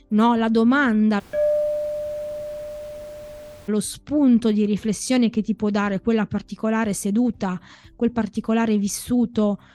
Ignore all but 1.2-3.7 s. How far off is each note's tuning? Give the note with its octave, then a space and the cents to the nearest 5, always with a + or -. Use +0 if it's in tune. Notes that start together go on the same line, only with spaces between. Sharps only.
D5 +30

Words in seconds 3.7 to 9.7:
lo spunto di riflessione che ti può dare quella particolare seduta, quel particolare vissuto,